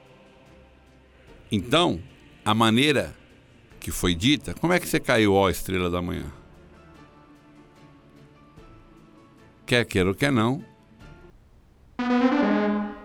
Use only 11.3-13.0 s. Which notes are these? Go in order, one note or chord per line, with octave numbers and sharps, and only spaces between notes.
B3
B3
C4
D4
G#3